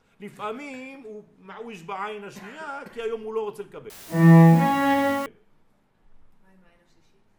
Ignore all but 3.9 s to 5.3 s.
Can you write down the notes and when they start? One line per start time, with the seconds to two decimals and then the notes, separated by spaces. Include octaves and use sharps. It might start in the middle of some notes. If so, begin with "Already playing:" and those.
4.12 E3
4.56 C#4